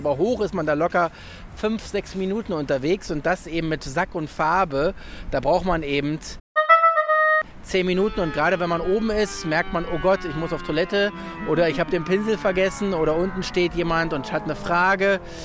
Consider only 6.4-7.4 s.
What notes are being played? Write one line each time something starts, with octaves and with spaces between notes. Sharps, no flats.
D#5
E5
E5
D#5
D#5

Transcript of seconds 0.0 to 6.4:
aber hoch ist man da locker fünf, sechs Minuten unterwegs und das eben mit Sack und Farbe. Da braucht man eben